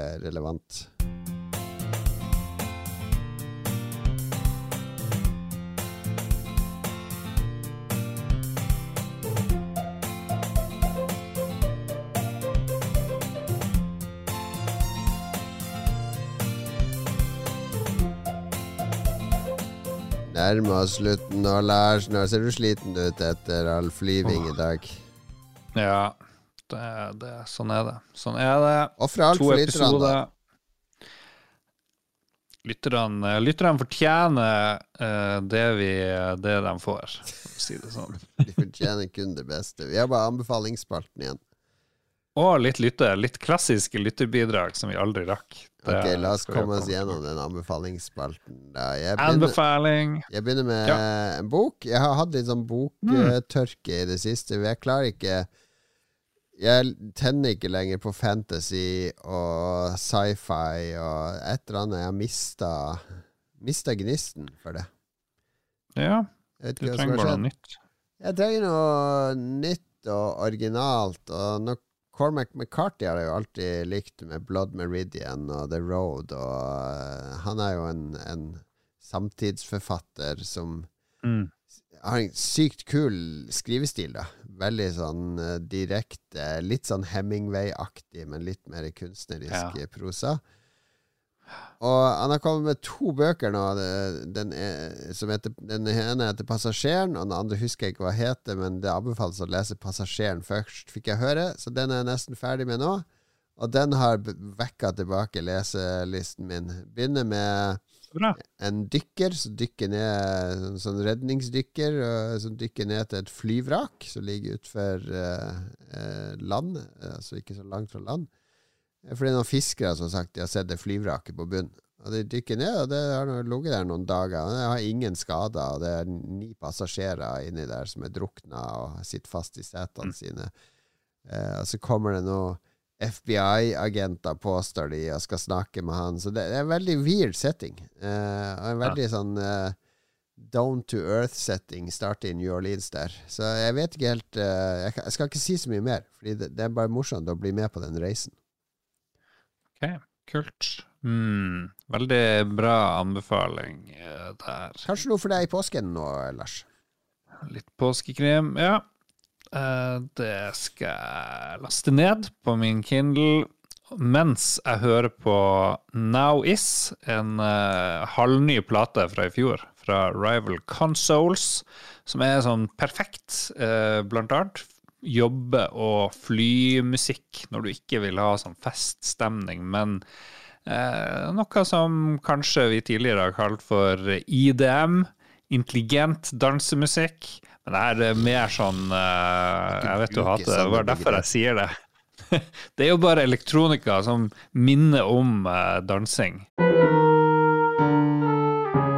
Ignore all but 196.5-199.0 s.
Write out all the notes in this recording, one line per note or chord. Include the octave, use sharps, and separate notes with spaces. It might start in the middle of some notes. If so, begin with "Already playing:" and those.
F3 B4
E3
D#3 A#4
D3
A#4
A4
G4
C#3 G#4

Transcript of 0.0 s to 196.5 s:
relevant. Nærmer oss slutten nå, Lars. Nå ser du sliten ut etter all flyving i dag. Ja, det, det, sånn er det. Sånn er det. Ofre alt for lytterne. Lytterne, lytterne fortjener uh, det, vi, det de får, for å si det sånn. de fortjener kun det beste. Vi har bare anbefalingsspalten igjen. Og litt lytte. Litt klassiske lytterbidrag som vi aldri rakk. Det ok, La oss komme oss gjennom den anbefalingsspalten. Jeg begynner, Anbefaling. Jeg begynner med ja. en bok. Jeg har hatt litt sånn boktørke i det siste. Jeg klarer ikke Jeg tenner ikke lenger på fantasy og sci-fi og et eller annet. Jeg har mista Mista gnisten for det. Ja. Du trenger bare noe nytt. Jeg trenger noe nytt og originalt. Og nok Cormac McCarthy har jeg jo alltid likt med Blood Meridian og The Road, og uh, han er jo en, en samtidsforfatter som mm. har en sykt kul skrivestil, da. Veldig sånn uh, direkte, litt sånn Hemingway-aktig, men litt mer kunstnerisk ja. prosa. Og han har kommet med to bøker nå. Den, er, heter, den ene heter 'Passasjeren', og den andre husker jeg ikke hva heter, men det anbefales å lese 'Passasjeren' først, fikk jeg høre. Så den er jeg nesten ferdig med nå. Og den har vekka tilbake leselisten min. Begynner med en dykker som dykker ned En sånn redningsdykker som dykker ned til et flyvrak som ligger utfor uh, uh, land, altså ikke så langt fra land. For det er noen fiskere som har sagt de har sett det flyvraket på bunnen. Og De dykker ned, og det har ligget der noen dager. Og det har ingen skader, og det er ni passasjerer inni der som er drukna og sitter fast i setene mm. sine. Eh, og så kommer det noen FBI-agenter, påstår de, og skal snakke med han. Så det, det er en veldig weird setting. Eh, og en veldig ja. sånn eh, down to earth-setting starter i New Orleans der. Så jeg vet ikke helt eh, jeg, skal ikke si så mye mer, Fordi det, det er bare morsomt å bli med på den reisen. Ok, kult. Mm, veldig bra anbefaling eh, der. Kanskje noe for deg i påsken nå, Lars? Litt påskekrem, ja. Uh, det skal jeg laste ned på min Kindle mens jeg hører på Now Is, en uh, halvny plate fra i fjor, fra Rival Consoles, som er sånn perfekt, blant annet jobbe- og flymusikk når du ikke vil ha sånn feststemning, men Eh, noe som kanskje vi tidligere har kalt for IDM, intelligent dansemusikk. Men det er mer sånn eh, Jeg vet du hater det, det var derfor jeg sier det. det er jo bare elektronika som minner om eh, dansing.